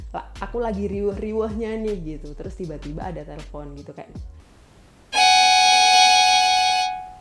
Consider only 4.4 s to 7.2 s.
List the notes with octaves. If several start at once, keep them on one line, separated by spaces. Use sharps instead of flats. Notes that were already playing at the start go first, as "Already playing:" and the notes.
F#5 G#5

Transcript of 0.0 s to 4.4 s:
aku lagi riuh-riuhnya nih gitu. Terus tiba-tiba ada telepon gitu kayak